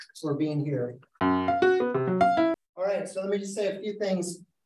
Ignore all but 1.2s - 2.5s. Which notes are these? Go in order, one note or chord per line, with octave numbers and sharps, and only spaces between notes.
F#2
F5
F#4
B3
C3
F#3
F5
E4